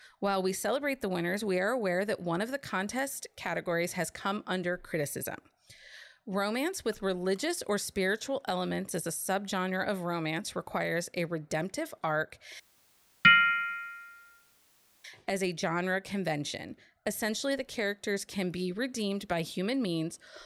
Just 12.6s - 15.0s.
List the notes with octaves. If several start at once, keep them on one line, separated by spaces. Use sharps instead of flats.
F6 A#6 C7 D7 D#7 F#7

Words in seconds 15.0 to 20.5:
as a genre convention. Essentially, the characters can be redeemed by human means